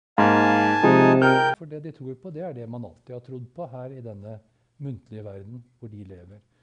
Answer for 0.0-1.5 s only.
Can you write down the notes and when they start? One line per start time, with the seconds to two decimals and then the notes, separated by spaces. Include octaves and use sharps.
0.18 G#2 A#3 F5 G#5 A5
0.83 C3 F3 G#3 D#4
1.22 A#4 G5 F6 G6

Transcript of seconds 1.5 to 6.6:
For det de tror på, det er det man alltid har trodd på her i denne muntlige verden hvor de lever.